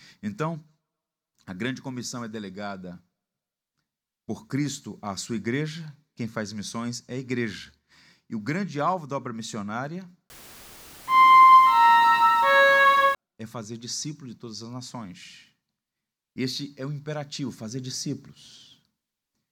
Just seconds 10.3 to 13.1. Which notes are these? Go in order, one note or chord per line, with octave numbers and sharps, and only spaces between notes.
C6
A#5 E6
C#5